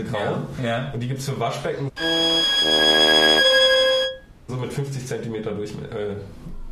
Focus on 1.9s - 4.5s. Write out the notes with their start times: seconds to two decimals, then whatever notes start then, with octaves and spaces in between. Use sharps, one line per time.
2.00 E3 G#6
2.62 D#2
3.41 C5